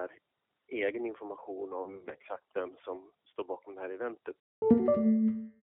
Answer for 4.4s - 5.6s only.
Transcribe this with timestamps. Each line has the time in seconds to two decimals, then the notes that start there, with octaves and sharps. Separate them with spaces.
4.62 A4
4.71 A#3
4.79 F#4
4.88 D5
4.97 A3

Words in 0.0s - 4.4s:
här egen information om exakt vem som står bakom det här eventet